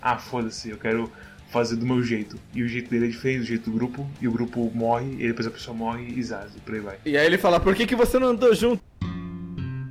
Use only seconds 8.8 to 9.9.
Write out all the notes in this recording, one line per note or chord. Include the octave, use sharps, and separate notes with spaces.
F#2 F3
C3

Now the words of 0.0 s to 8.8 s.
Ah, foda-se, eu quero fazer do meu jeito. E o jeito dele é diferente do jeito do grupo. E o grupo morre, e depois a pessoa morre e zaza, e por aí vai. E aí ele fala, por que, que você não andou junto?